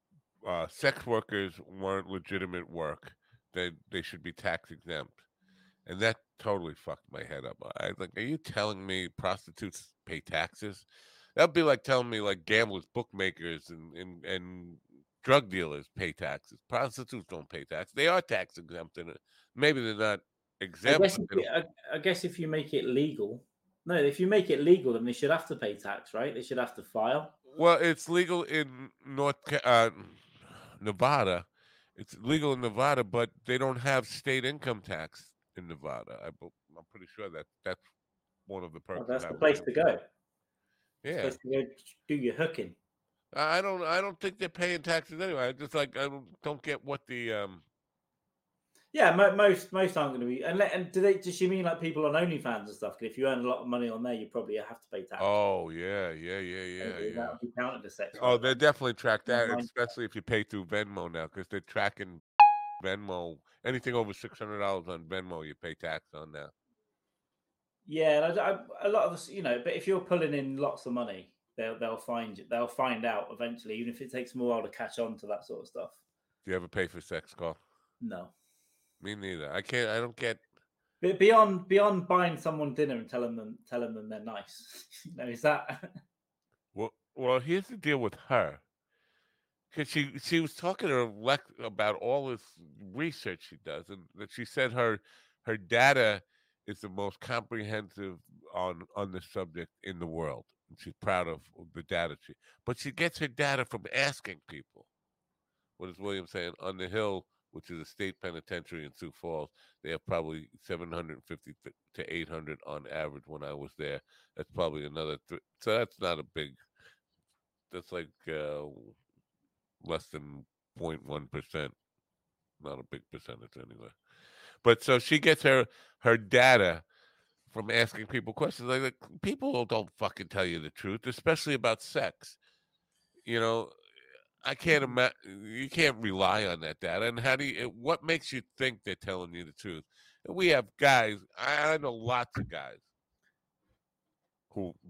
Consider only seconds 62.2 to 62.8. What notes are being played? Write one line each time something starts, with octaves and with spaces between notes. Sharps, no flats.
G#5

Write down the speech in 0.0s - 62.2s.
uh, sex workers weren't legitimate work, then they should be tax exempt. And that totally fucked my head up. I was like, are you telling me prostitutes pay taxes? That'd be like telling me like gamblers, bookmakers, and and, and drug dealers pay taxes. Prostitutes don't pay tax. They are tax exempt it. Maybe they're not I exempt. guess, if I, I guess if you make it legal, no, if you make it legal, then they should have to pay tax, right? They should have to file. Well, it's legal in North uh, Nevada. It's legal in Nevada, but they don't have state income tax in Nevada. I, i'm pretty sure that that's one of the perks. Of that's the place to go. Yeah, to do your hooking. I don't. I don't think they're paying taxes anyway. I just like I don't, don't get what the um. Yeah, mo- most most aren't going to be. And, and do they? Does she mean like people on OnlyFans and stuff? 'Cause if you earn a lot of money on there, you probably have to pay tax. Oh yeah, yeah, yeah, yeah, Maybe yeah. That would be counted as sex. Oh, they definitely track that, especially if you pay through Venmo now, because they're tracking